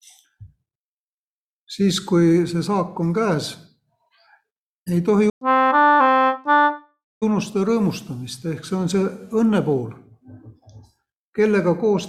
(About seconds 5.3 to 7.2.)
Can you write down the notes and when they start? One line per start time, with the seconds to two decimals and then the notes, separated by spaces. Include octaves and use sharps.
5.44 C4
5.73 D4
6.00 C4
6.48 D4